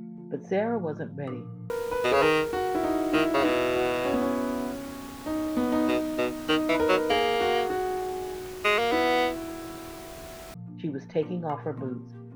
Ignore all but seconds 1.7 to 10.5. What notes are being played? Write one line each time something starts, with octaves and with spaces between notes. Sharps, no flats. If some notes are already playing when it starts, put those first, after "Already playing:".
Already playing: A#4 B4
B4
B2
C#3 G#4
D#3 A#4
F#4
E4
D#4
D#3 E4
C#3 F#4
B2 E4
F#4
C#4
B3
C#4
D#4
B3
D#4
B2
B2
D#3 D#4
E3
B4
A#4
F#3
A#3 G#4
F#4
F#4
G#3
A#3
B3 E4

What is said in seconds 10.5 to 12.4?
She was taking off her boots.